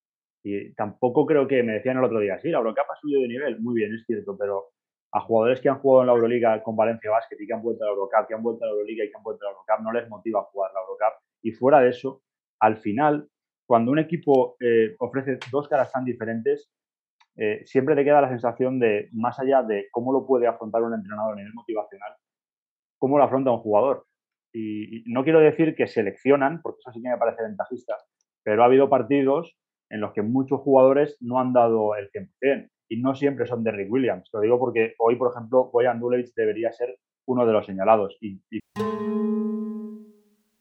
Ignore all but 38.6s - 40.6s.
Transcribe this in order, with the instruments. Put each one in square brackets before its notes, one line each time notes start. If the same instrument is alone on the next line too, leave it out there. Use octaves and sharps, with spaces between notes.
[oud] G#3 A3